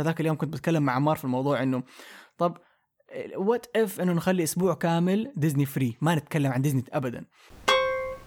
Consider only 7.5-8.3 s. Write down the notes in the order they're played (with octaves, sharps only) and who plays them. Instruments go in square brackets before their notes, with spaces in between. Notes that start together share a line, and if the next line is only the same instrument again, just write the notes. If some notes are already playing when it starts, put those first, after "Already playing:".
[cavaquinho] C5 C#6